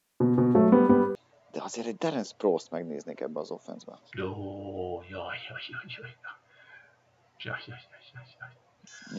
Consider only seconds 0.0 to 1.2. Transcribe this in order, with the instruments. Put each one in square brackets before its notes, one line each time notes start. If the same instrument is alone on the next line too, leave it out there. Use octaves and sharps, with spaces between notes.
[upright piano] B2
B2
F#3 A3
G3 B3
G3 B3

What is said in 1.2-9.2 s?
de azért egy Terence Prost megnéznék ebbe az offenzbe. Jó, jaj, jaj, jaj, jaj. Jaj, jaj, jaj, jaj, jaj.